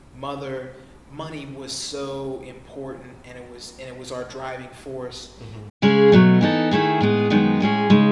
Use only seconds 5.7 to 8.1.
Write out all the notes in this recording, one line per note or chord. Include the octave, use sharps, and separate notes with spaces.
C#3 G#3 C#4 G#4
B2 F#3 A3
E3 B3 D#4 A4
D#3 A3 E4 G#4
A2 G#3 B3 E4 G#4
F#2 D#3 G#3 B3 D#4
A2 G#3 C#4 G#4
C#3 G#3 D#4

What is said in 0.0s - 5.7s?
mother, money was so important and it was and it was our driving force Mm-hmm.